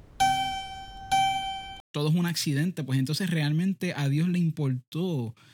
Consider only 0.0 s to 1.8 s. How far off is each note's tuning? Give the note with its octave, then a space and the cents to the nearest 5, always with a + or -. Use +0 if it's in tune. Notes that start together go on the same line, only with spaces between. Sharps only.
G5 -25
G5 -20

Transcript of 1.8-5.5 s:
todo es un accidente, pues entonces realmente a Dios le importó